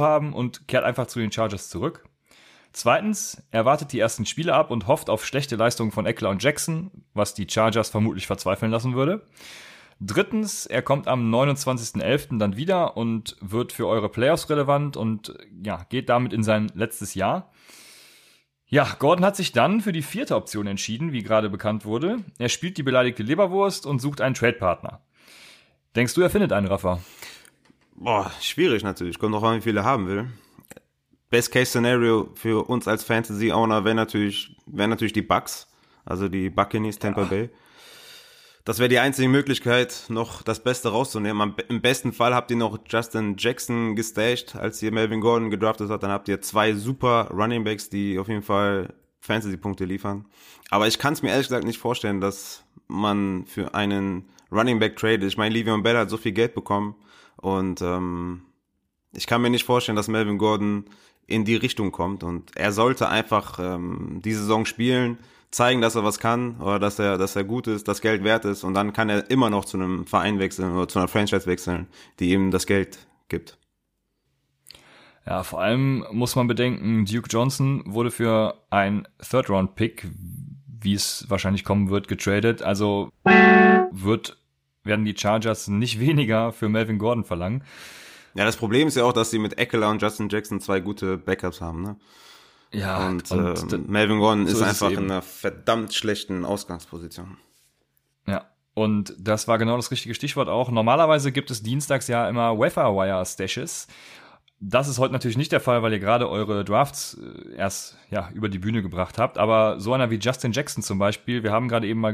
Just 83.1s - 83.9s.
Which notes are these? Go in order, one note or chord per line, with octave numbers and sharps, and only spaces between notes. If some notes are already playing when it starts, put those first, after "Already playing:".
G3 A3 F#4